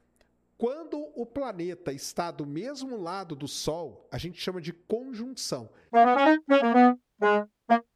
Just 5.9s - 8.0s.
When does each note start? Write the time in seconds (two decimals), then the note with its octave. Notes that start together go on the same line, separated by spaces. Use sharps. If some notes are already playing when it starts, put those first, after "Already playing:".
5.94 A#3
6.04 B3
6.15 C#4
6.25 D#4
6.50 C#4
6.62 A#3
6.73 B3
7.21 G#3
7.69 A#3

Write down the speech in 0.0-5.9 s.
Quando o planeta está do mesmo lado do Sol, a gente chama de conjunção,